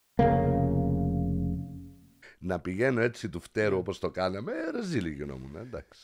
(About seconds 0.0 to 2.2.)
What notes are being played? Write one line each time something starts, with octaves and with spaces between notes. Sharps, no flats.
F1 F#2 C#3 A#3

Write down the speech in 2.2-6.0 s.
Να πηγαίνω έτσι του φτέρου όπως το κάναμε, ε, ρεζίλη γινόμουν, εντάξει.